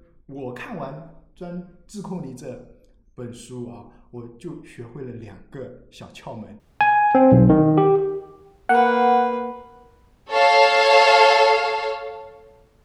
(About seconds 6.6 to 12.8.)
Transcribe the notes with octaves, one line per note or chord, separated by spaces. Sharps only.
G#5
C4
B1
D#3
G4
A#3 B4 F#5
A4 C#5 F5 A5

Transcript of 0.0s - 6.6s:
我看完《专自控力》这本书啊，我就学会了两个小窍门。